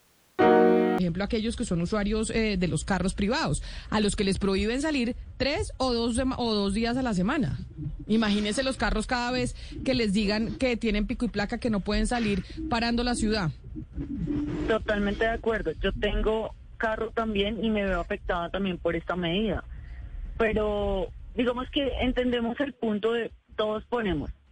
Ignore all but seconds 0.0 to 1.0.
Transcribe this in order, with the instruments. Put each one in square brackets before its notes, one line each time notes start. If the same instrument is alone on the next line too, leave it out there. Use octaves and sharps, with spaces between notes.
[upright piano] F#3 A#3 D#4 F#4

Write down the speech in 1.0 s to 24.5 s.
ejemplo aquellos que son usuarios eh, de los carros privados, a los que les prohíben salir tres o dos, o dos días a la semana. Imagínense los carros cada vez que les digan que tienen pico y placa que no pueden salir parando la ciudad. Totalmente de acuerdo. Yo tengo carro también y me veo afectada también por esta medida. Pero digamos que entendemos el punto de todos ponemos,